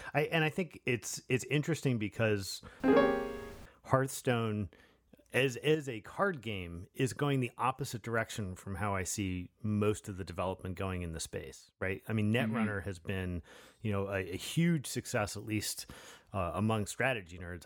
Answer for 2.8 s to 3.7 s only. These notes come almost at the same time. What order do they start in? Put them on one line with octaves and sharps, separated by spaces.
C4 G#4 A#3 C#5 G4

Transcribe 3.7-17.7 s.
Hearthstone as as a card game is going the opposite direction from how I see most of the development going in the space, right? I mean, mm-hmm. Netrunner has been, you know, a, a huge success at least uh, among strategy nerds.